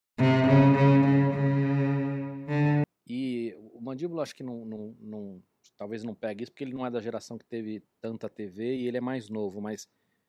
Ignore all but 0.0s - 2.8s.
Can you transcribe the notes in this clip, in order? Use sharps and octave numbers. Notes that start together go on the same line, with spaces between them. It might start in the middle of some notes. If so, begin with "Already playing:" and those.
C3
C#3
C#3
C#3
C#3
D3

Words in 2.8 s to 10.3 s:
e o mandíbula acho que não, não, não- talvez não pegue isso porque ele não é da geração que teve tanta TV e ele é mais novo, mas